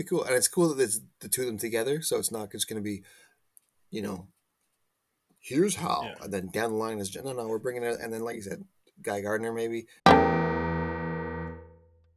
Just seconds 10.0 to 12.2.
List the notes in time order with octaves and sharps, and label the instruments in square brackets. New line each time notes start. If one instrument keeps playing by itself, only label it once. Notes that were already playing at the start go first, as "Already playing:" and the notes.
[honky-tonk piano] E2 A#4 [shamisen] A3 C#4 G4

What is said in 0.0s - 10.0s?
be cool. And it's cool that it's the two of them together. So it's not just going to be, you know, here's how, Yeah. and then down the line is no, no, we're bringing it, and then like you said, Guy Gardner maybe,